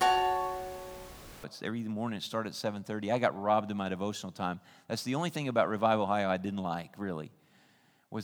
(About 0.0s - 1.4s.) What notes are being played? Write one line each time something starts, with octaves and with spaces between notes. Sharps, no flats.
F#4 C#5 A5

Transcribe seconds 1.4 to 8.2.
It's every morning it started at 7:30. I got robbed of my devotional time. That's the only thing about Revival Ohio I didn't like, really was